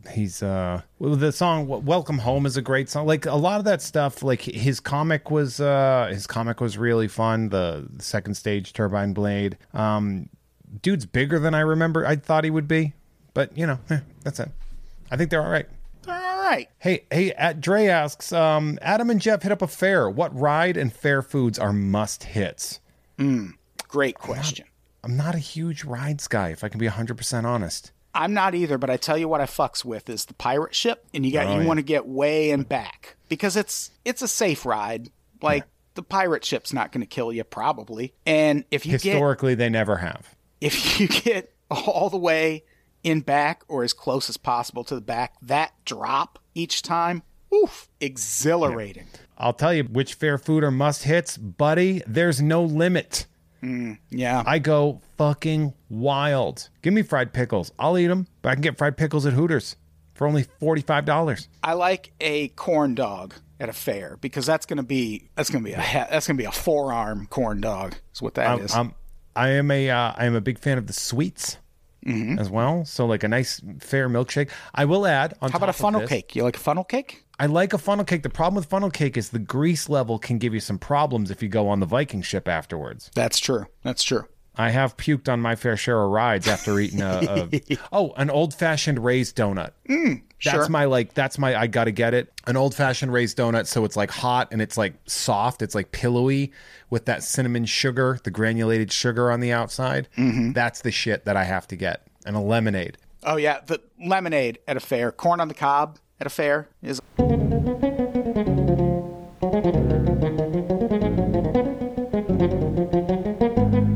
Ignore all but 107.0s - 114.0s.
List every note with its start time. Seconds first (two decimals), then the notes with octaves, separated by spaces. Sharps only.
107.18 F1 D#2 C#3 B3
107.29 A#3
107.40 G#3
107.51 A#3
107.66 B3
107.83 C#4
107.99 B3
108.15 B3
108.25 A#3
108.36 G#3
108.46 C#3 F#3
108.50 C#2
108.58 F#3
108.68 F3
108.79 F3
109.42 F#3
109.53 G#3
109.64 F3
109.74 C#2 B2 D#3
109.90 D#3
110.06 F3
110.22 D#3
110.38 D#3
110.53 F3
110.70 F#3
110.81 A#3
110.91 G#3
111.01 A#1 G#2 G#3
111.18 F#3
111.34 F3
111.44 D#3
111.55 B3
111.65 C#4
111.81 B3
111.97 B3
112.13 G#3
112.29 F#1 F#2 C#3 F#3
112.40 F3
112.51 F#3
112.61 D#3
112.77 F3
112.93 F3
113.09 F#3
113.25 G#3
113.41 A#3
113.56 G#1 G#2 B3
113.73 B3